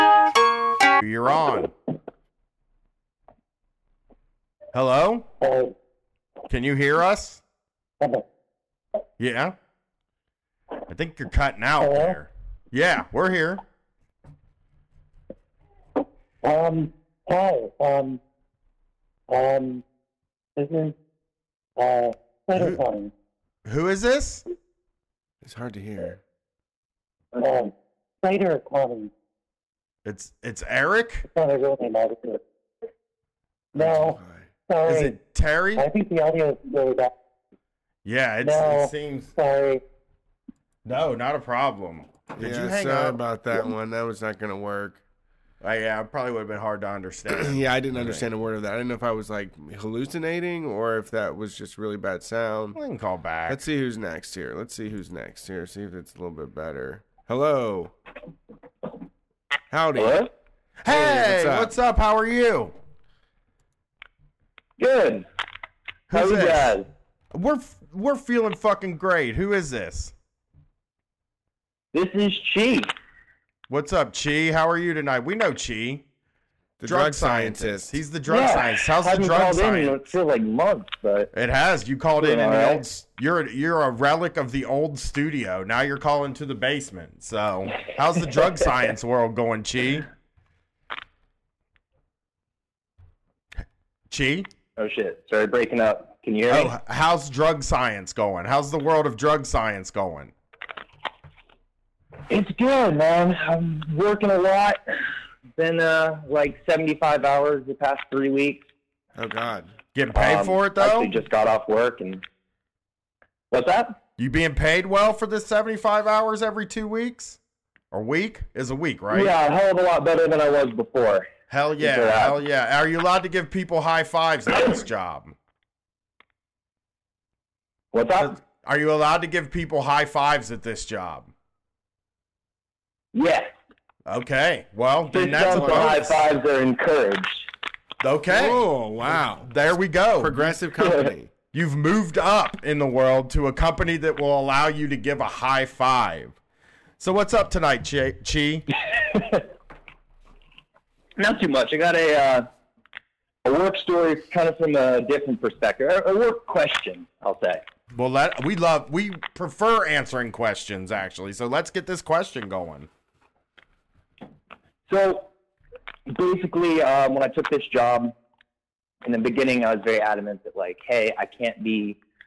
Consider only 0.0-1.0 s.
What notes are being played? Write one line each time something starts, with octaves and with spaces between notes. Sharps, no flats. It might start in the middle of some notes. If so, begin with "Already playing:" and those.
Already playing: D#4 G#4
A#3 C#6
C#4 G4